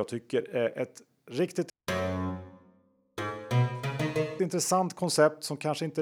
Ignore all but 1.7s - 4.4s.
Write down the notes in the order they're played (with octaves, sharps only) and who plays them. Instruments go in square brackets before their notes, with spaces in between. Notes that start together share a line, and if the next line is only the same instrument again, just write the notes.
[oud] F#2
G#2
B2
C#3
D#3
D#3